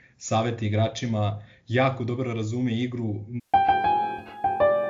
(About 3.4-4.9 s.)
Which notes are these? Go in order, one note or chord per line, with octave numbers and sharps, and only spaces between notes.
G5
G5
G#5
G5
D5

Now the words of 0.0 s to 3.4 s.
savete igračima, jako dobro razume igru,